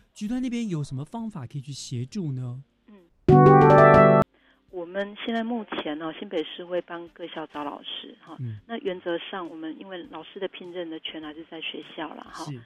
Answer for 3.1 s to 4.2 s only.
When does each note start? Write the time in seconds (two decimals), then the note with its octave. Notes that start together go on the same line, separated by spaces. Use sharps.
3.29 D3 G3 B3 F#4
3.46 G4
3.61 A4
3.70 D5
3.78 E5
3.94 D3 G3 B3 E5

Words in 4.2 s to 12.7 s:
我们现在目前呢、新北市会帮各校找老师哈。嗯那原则上，我们因为老师的聘任的权还是在学校了哈。